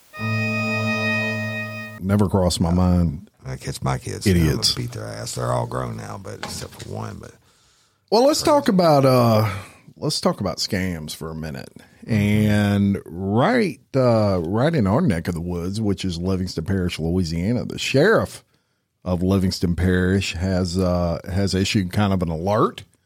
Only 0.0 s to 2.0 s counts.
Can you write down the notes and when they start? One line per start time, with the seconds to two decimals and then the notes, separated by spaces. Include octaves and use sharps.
0.18 A2 D#5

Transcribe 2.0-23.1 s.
Never crossed my mind. I catch my kids. Idiots. Beat their ass. They're all grown now, but except for one. But Well, let's talk about uh let's talk about scams for a minute. And right uh right in our neck of the woods, which is Livingston Parish, Louisiana, the sheriff of Livingston Parish has uh has issued kind of an alert